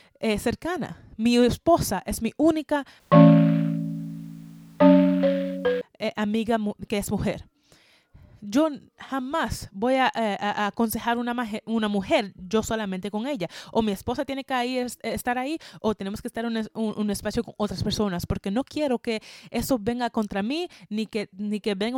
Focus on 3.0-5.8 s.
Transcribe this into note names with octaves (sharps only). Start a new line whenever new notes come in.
E3 A3 C#4 D5
F#3 C#4 D5
C#5
B4